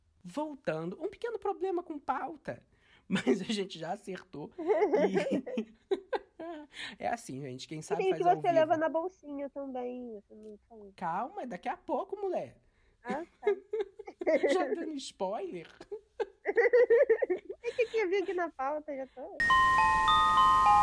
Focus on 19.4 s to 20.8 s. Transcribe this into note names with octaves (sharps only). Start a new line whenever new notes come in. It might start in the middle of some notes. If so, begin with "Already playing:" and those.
Already playing: A#6
C6
A5
D#6
C6
G#5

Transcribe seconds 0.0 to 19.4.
Voltando, um pequeno problema com pauta. Mas a gente já acertou. E... é assim, gente. Quem sabe Sim, faz que você leva na bolsinha também. Calma, daqui a pouco, mulher. Ah, tá. já dando spoiler. É que tinha vir aqui na pauta, já tô.